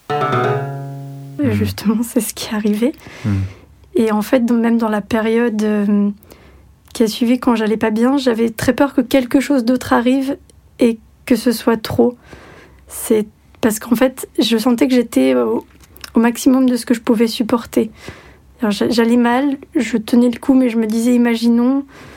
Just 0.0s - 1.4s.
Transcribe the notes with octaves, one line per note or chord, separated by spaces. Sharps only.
D3
C3
B2
C#3